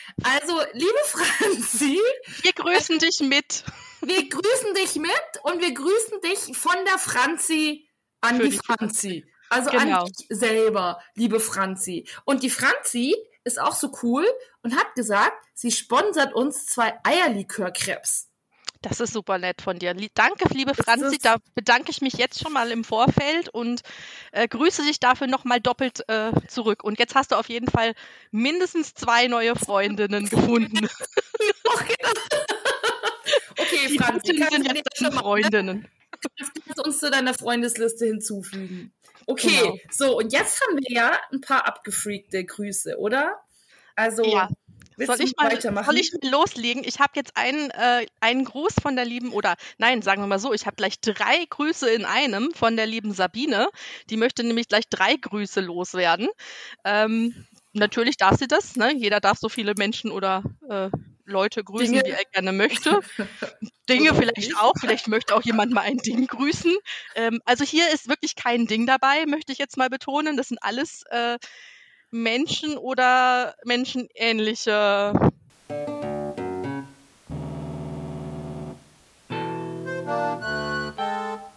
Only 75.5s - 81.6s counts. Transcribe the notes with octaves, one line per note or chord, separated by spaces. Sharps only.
D3
D4
D2
F#2
C#3
D#2 C#3
B2 E3 A4
C5
A#3 D4
D2 A3 F#6
G#3 A4 G5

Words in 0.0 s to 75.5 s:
Also, liebe Franzi. Wir grüßen dich mit. Wir grüßen dich mit und wir grüßen dich von der Franzi an die, die Franzi. Also genau. an dich selber, liebe Franzi. Und die Franzi ist auch so cool und hat gesagt, sie sponsert uns zwei Eierlikörkrebs. Das ist super nett von dir. Danke, liebe Franzi. Da bedanke ich mich jetzt schon mal im Vorfeld und äh, grüße dich dafür nochmal doppelt äh, zurück. Und jetzt hast du auf jeden Fall mindestens zwei neue Freundinnen gefunden. okay, okay Franzi, Die sind jetzt deine Freundinnen. Du uns zu deiner Freundesliste hinzufügen. Okay, genau. so und jetzt haben wir ja ein paar abgefreakte Grüße, oder? Also ja. Soll ich, mal, soll ich mal loslegen? Ich habe jetzt einen, äh, einen Gruß von der lieben, oder nein, sagen wir mal so, ich habe gleich drei Grüße in einem von der lieben Sabine. Die möchte nämlich gleich drei Grüße loswerden. Ähm, natürlich darf sie das, ne? Jeder darf so viele Menschen oder äh, Leute grüßen, Dinge. die er gerne möchte. Dinge vielleicht auch, vielleicht möchte auch jemand mal ein Ding grüßen. Ähm, also hier ist wirklich kein Ding dabei, möchte ich jetzt mal betonen. Das sind alles äh, Menschen oder menschenähnliche